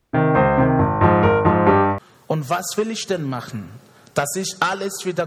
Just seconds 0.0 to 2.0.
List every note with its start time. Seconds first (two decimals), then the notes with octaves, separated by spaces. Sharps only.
0.13 C3 D#3
0.35 C#2 C5
0.58 C3 D#3
0.79 G#1
1.01 G#2 F3
1.23 G#1 A#4
1.45 G#2 F3
1.66 G2 G4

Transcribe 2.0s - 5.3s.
Und was will ich denn machen, dass ich alles wieder